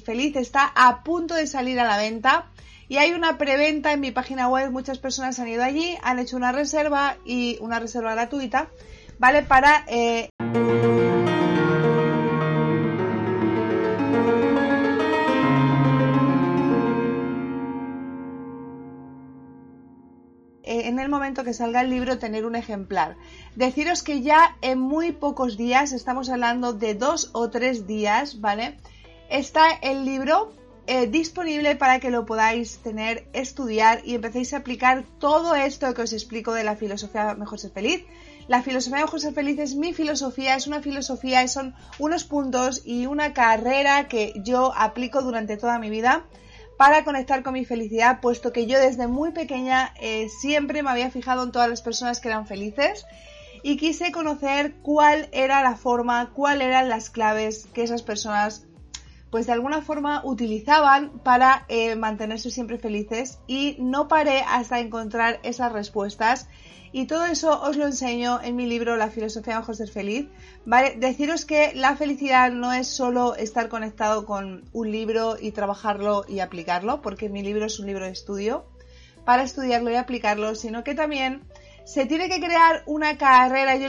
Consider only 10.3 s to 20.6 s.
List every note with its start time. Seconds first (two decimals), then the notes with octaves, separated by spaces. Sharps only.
10.40 A#2
10.54 A#3
10.69 A#2
10.83 A#3
10.97 F3
11.12 A#2
11.26 D#4
11.41 F3
11.55 D#3
11.69 D#4
11.83 A#3
11.98 D#4
12.13 A#3
12.27 D#3
12.41 D#4
12.55 A#3
12.70 A2
12.83 A2
12.98 F#3
13.12 A2
13.26 F#3
13.41 A2
13.56 A3
13.70 F#3
13.84 A4
13.99 C#4
14.13 A#3
14.27 A#3
14.42 C#4
14.56 C#5
14.70 C#4
14.84 A4
14.99 D#4
15.13 D#4
15.28 C4
15.43 C#3
15.56 D#4
15.71 C#3
15.84 C4
15.99 C4
16.14 C#4
16.28 F3
16.43 F3
16.57 C#4
16.70 A#3
16.85 A#3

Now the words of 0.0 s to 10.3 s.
feliz, está a punto de salir a la venta y hay una preventa en mi página web, muchas personas han ido allí, han hecho una reserva y una reserva gratuita ¿vale? Para eh,